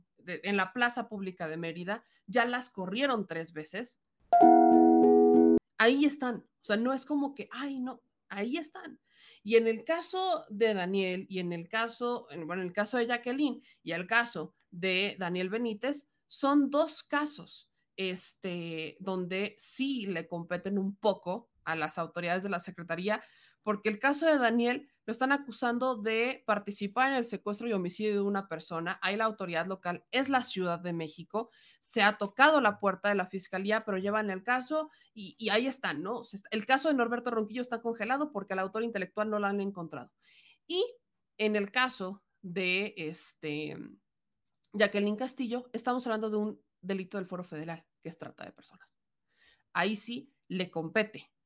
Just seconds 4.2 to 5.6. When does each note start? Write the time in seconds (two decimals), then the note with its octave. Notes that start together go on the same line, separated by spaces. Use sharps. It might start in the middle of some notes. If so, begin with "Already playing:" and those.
4.33 F5
4.41 B3 E4 G#4 F#5
4.71 B3 E4 G#4
5.02 B3 E4 G#4
5.34 B3 E4 G#4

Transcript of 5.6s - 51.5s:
ahí están, o sea, no es como que, ay, no, ahí están. Y en el caso de Daniel y en el caso, bueno, en el caso de Jacqueline y el caso de Daniel Benítez, son dos casos este, donde sí le competen un poco a las autoridades de la Secretaría, porque el caso de Daniel lo están acusando de participar en el secuestro y homicidio de una persona. Ahí la autoridad local es la Ciudad de México. Se ha tocado la puerta de la fiscalía, pero llevan el caso y, ahí están, ¿no? El caso de Norberto Ronquillo está congelado porque el autor intelectual no lo han encontrado. Y en el caso de este Jacqueline Castillo, estamos hablando de un delito del Foro Federal, que es trata de personas. Ahí sí le compete